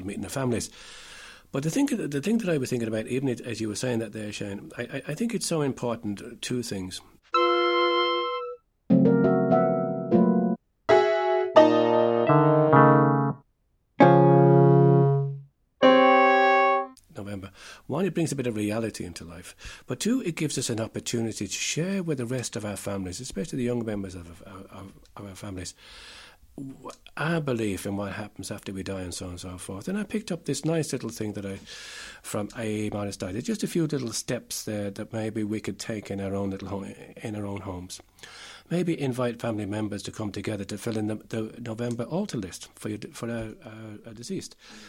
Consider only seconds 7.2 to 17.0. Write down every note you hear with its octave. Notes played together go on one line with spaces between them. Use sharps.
F4 B4 C6 E6
C#3 F3 F#3 A3 C4
A#4 D5
F#4 E5
F3 B3 E5 F#5
F#3 A3 A#3 F4 B4
F#4 G#4 E5
A#2 D#4 D#5 A5
D3 D#3 E5
C#3 A3
C#3 F3 C#4
C4 G4 C#5